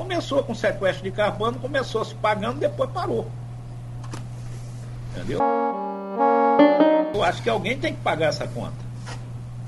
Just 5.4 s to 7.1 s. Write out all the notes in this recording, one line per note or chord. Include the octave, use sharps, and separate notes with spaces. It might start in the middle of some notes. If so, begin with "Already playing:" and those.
Already playing: A#3 C#4
G3
A#3 C#4
F#3 D4
D#4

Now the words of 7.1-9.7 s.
Eu acho que alguém tem que pagar essa conta.